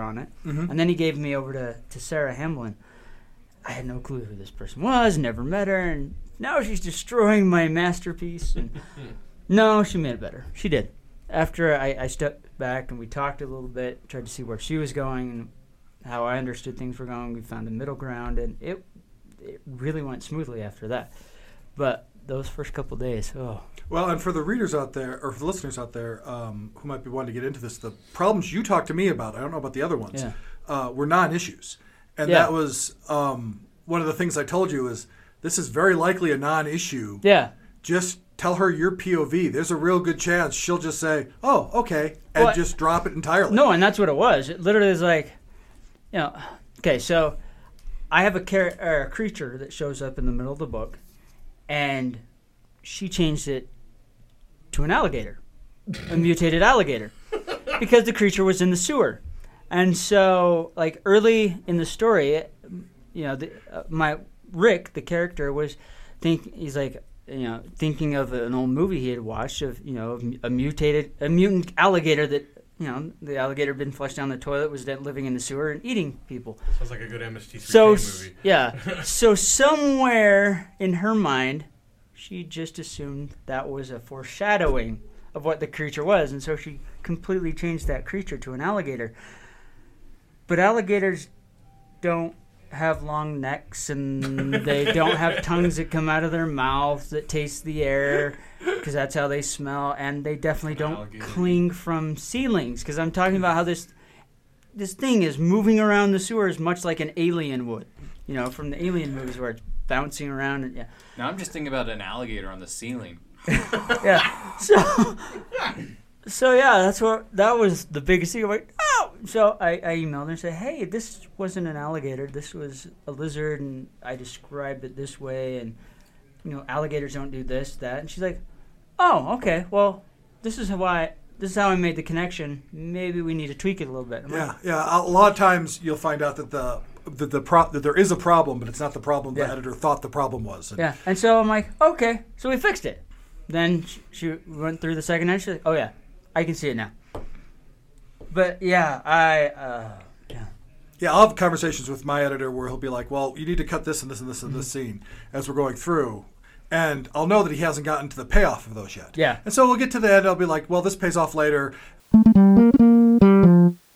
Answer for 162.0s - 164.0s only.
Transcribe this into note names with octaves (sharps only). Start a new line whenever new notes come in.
A3
A3
G3
A#3
C#4
A#3
G3
F3